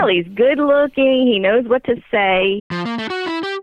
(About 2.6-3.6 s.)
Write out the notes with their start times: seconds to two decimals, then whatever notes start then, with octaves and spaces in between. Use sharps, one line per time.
2.71 F3
2.86 A#3
2.98 A3
3.10 F#4
3.26 E4
3.43 G4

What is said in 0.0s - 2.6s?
Well, he's good looking, he knows what to say,